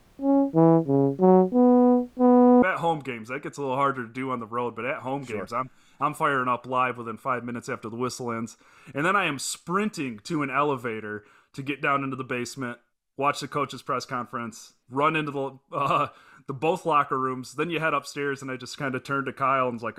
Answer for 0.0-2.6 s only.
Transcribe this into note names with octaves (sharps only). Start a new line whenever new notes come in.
C#4
E3
C#3
F#3
B3
B3